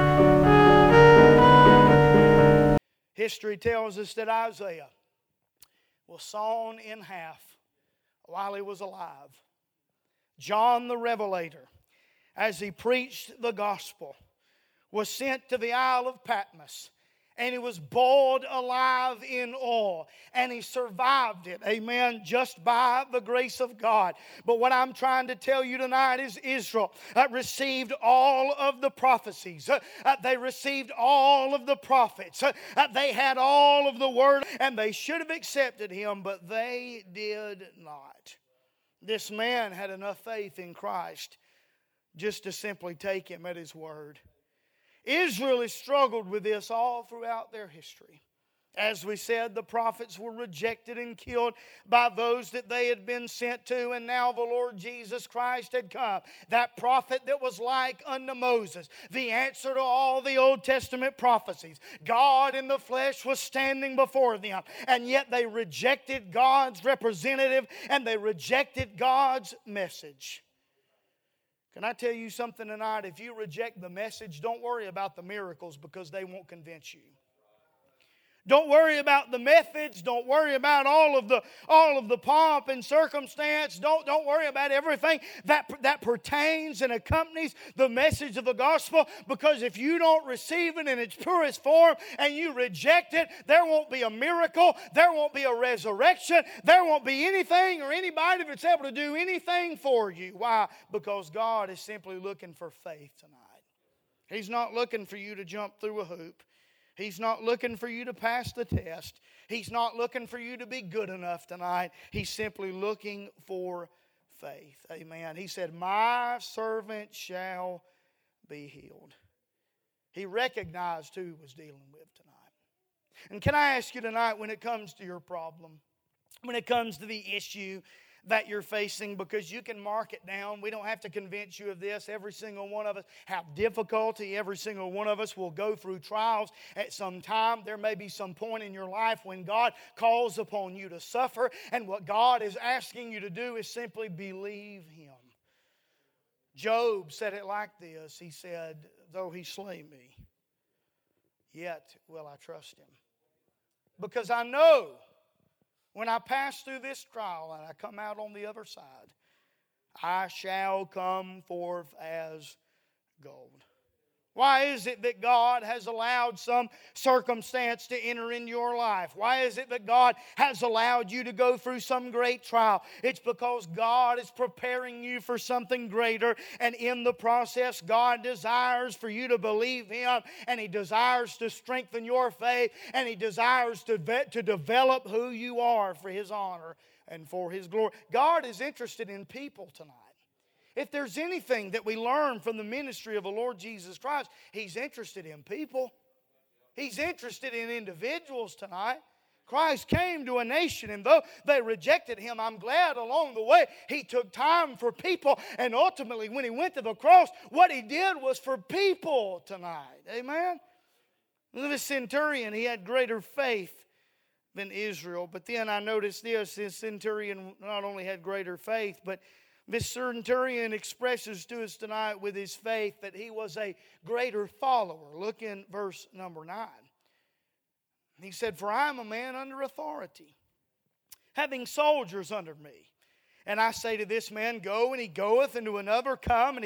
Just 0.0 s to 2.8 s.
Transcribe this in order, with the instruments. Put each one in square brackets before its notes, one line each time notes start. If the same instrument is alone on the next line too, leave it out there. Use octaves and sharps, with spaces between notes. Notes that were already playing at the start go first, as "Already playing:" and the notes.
Already playing: [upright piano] D3 [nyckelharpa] F#4
[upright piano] F#3 D4
[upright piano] D3 [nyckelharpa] G#4
[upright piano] F#3 D4
[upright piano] D3 [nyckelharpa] A#4
[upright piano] G#3 B3 D#4
[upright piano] D3 [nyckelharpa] B4
[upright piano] G#3 B3 D#4
[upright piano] D3 [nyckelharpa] A#4
[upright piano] G#3 D#4
D3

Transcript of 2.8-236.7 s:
History tells us that Isaiah was sawn in half while he was alive. John the Revelator, as he preached the gospel, was sent to the Isle of Patmos and he was boiled alive in oil and he survived it amen just by the grace of god. But what i'm trying to tell you tonight is israel uh, received all of the prophecies uh, uh, they received all of the prophets uh, they had all of the word and they should have accepted him but they did not this man had enough faith in Christ just to simply take him at his word. Israel has struggled with this all throughout their history. As we said, the prophets were rejected and killed by those that they had been sent to, and now the Lord Jesus Christ had come. That prophet that was like unto Moses, the answer to all the Old Testament prophecies. God in the flesh was standing before them, and yet they rejected God's representative and they rejected God's message. Can I tell you something tonight? If you reject the message, don't worry about the miracles because they won't convince you. Don't worry about the methods. Don't worry about all of the, all of the pomp and circumstance. Don't, don't worry about everything that, that pertains and accompanies the message of the gospel because if you don't receive it in its purest form and you reject it, there won't be a miracle. There won't be a resurrection. There won't be anything or anybody that's able to do anything for you. Why? Because God is simply looking for faith tonight. He's not looking for you to jump through a hoop. He's not looking for you to pass the test. He's not looking for you to be good enough tonight. He's simply looking for faith. Amen. He said, My servant shall be healed. He recognized who he was dealing with tonight. And can I ask you tonight, when it comes to your problem, when it comes to the issue that you're facing because you can mark it down. We don't have to convince you of this. Every single one of us have difficulty. Every single one of us will go through trials at some time. There may be some point in your life when God calls upon you to suffer, and what God is asking you to do is simply believe Him. Job said it like this He said, Though He slay me, yet will I trust Him. Because I know when I pass through this trial and I come out on the other side, I shall come forth as gold. Why is it that God has allowed some circumstance to enter in your life? Why is it that God has allowed you to go through some great trial? It's because God is preparing you for something greater, and in the process, God desires for you to believe Him, and He desires to strengthen your faith, and He desires to, to develop who you are for His honor and for His glory. God is interested in people tonight. If there's anything that we learn from the ministry of the Lord Jesus Christ, He's interested in people. He's interested in individuals tonight. Christ came to a nation, and though they rejected him, I'm glad along the way he took time for people. And ultimately, when he went to the cross, what he did was for people tonight. Amen? The centurion, he had greater faith than Israel. But then I noticed this this centurion not only had greater faith, but this centurion expresses to us tonight with his faith that he was a greater follower. Look in verse number 9. He said, For I am a man under authority, having soldiers under me. And I say to this man, Go, and he goeth, and to another, Come, and